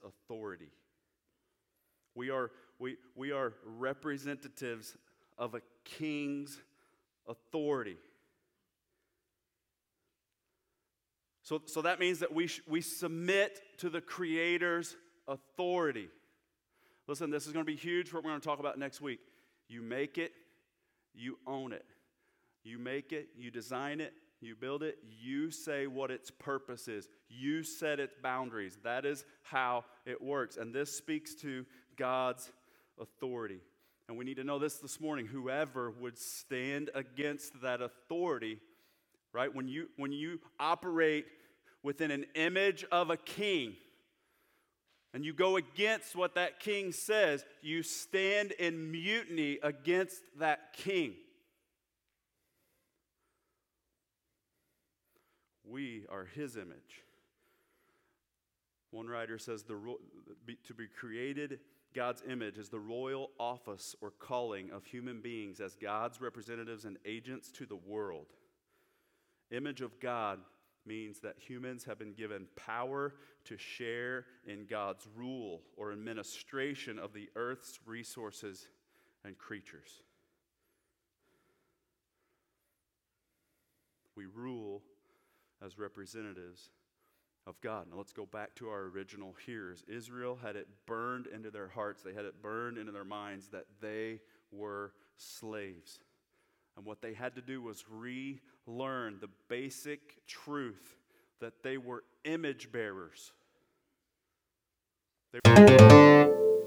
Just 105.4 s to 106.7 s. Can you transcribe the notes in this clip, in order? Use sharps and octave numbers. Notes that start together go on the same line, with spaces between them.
A#2
G#3
C3
A2
D3